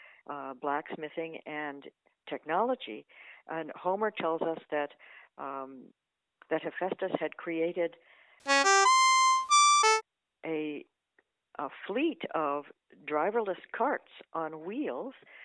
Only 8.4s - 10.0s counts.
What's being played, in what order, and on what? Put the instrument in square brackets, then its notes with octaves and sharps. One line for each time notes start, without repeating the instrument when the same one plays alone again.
[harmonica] C#4
G4
C6
D6
A4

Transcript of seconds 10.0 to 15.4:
a a fleet of driverless carts on wheels